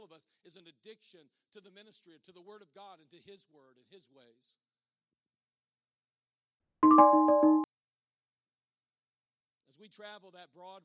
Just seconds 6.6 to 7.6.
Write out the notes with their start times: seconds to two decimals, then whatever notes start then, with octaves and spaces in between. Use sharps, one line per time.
6.83 D#4 C6
6.91 D6
6.98 D5 G#5 C6
7.13 D#4
7.28 D5
7.43 D#4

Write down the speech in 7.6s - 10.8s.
As we travel that broad